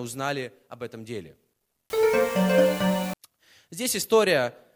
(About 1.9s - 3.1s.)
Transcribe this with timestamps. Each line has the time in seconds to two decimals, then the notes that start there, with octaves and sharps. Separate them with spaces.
1.93 A4
2.03 A#4
2.13 A#3 C5
2.35 F#3 D5
2.49 C5
2.58 D4 D5
2.80 F#3 D5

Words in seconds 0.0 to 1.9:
узнали об этом деле.